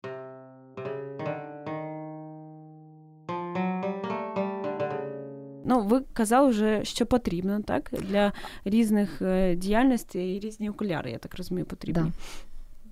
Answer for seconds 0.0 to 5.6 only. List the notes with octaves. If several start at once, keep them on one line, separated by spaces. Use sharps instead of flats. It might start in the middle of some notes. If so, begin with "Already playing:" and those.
C3
C3
C#3
D#3
D3
D#3
F3
F#3
G3
A#3
A3
G3
D3
D3
C#3